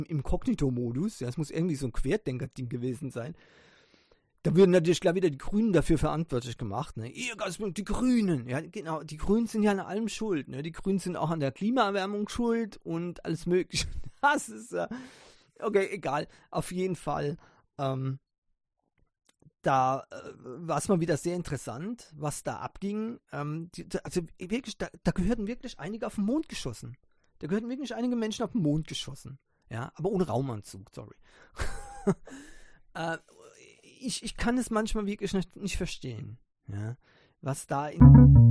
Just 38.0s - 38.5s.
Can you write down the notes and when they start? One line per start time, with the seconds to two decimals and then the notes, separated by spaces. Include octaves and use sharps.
38.01 C#2 B3
38.04 C#3
38.14 A#3
38.18 B3
38.35 A#2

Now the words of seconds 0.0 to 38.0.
Inkognito-Modus, ja, es muss irgendwie so ein Querdenker-Ding gewesen sein. Da würden natürlich gleich wieder die Grünen dafür verantwortlich gemacht, ne? Ihr die Grünen, ja, genau, die Grünen sind ja an allem schuld, ne? Die Grünen sind auch an der Klimaerwärmung schuld und alles mögliche. Das ist ja, okay, egal. Auf jeden Fall, ähm, da äh, war es mal wieder sehr interessant, was da abging. Ähm, die, also wirklich, da, da, gehörten wirklich einige auf den Mond geschossen. Da gehörten wirklich einige Menschen auf den Mond geschossen. Ja, aber ohne Raumanzug, sorry. äh, ich, ich kann es manchmal wirklich nicht, nicht verstehen, ja, was da in